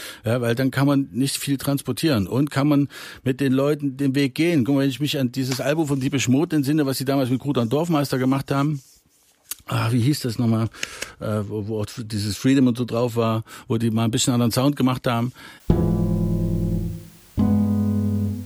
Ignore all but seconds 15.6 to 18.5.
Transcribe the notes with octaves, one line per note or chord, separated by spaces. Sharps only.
E1 G#2 E3 F3
G2 G#3 B3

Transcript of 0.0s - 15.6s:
Ja, weil dann kann man nicht viel transportieren und kann man mit den Leuten den Weg gehen. Guck mal, wenn ich mich an dieses Album von Diepe Schmut entsinne, was sie damals mit Kruder und Dorfmeister gemacht haben, ah, wie hieß das nochmal, äh, wo, wo auch dieses Freedom und so drauf war, wo die mal ein bisschen anderen Sound gemacht haben.